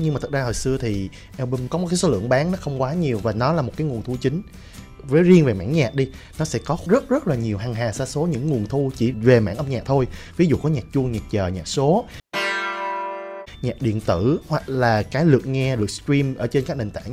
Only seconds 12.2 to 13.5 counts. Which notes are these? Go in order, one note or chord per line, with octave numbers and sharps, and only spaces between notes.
G3 A3 F4